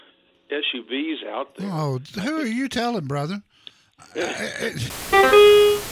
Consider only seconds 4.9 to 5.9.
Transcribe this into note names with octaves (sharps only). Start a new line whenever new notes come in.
G4
C4
G#4